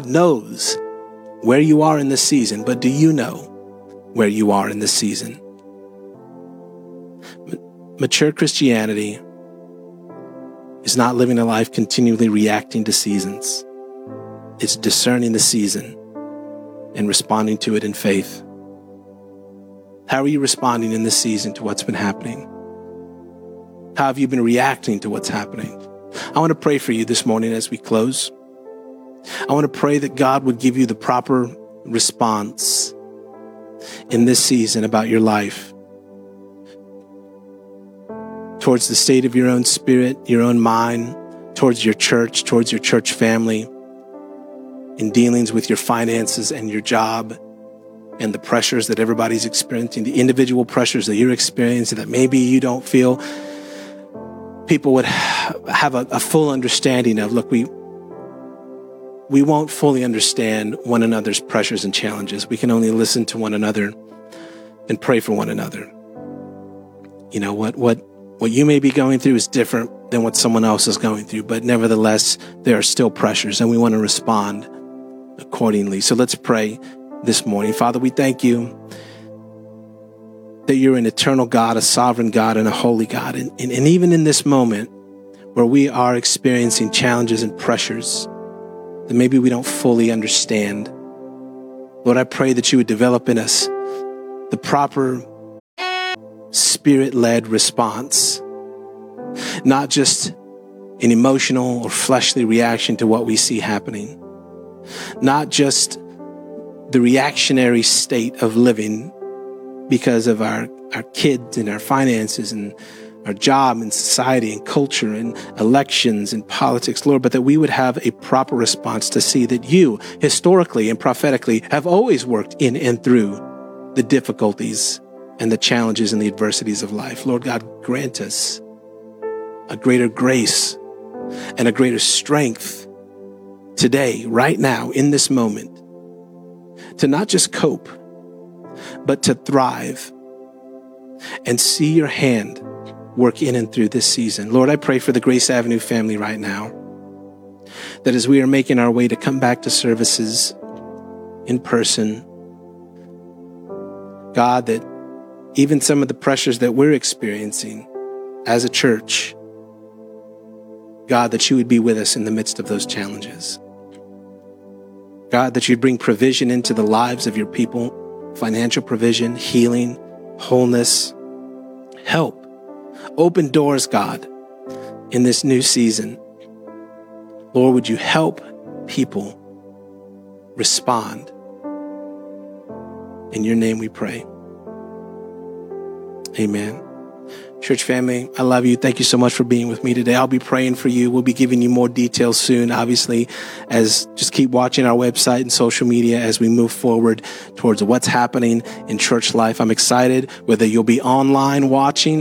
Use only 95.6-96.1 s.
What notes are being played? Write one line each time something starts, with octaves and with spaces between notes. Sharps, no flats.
F#4